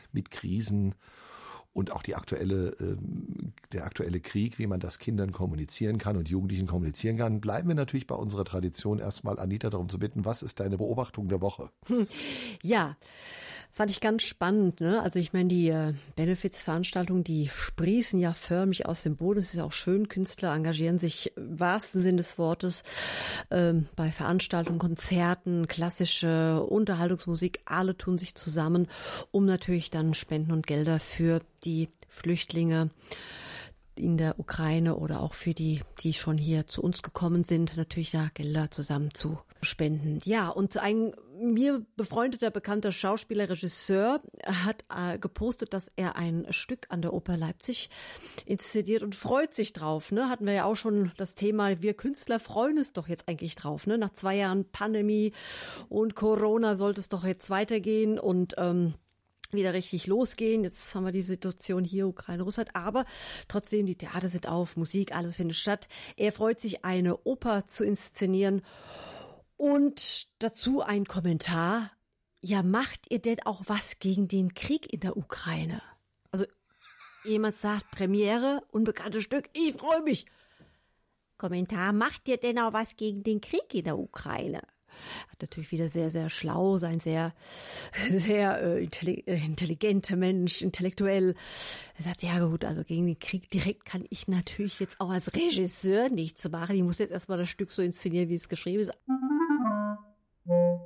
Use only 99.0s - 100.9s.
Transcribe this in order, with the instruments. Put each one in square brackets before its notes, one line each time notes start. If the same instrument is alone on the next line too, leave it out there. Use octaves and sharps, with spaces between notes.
[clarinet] C4
C4
D4
E4
D4
B3
A3
G#3
F3